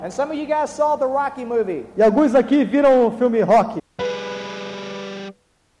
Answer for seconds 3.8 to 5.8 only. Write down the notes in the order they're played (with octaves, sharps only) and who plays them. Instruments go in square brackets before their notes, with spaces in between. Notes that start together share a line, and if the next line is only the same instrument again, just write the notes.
[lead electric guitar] G3 G#4 [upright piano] B4